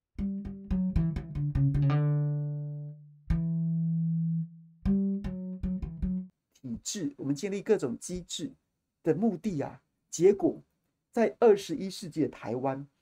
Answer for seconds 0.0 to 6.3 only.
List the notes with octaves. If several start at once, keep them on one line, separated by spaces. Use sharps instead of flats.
G3
G3
F#3
E3
E3
D3
C#3
D3
C#3
D3
E3
G3
F#3
F#3
E3
F#3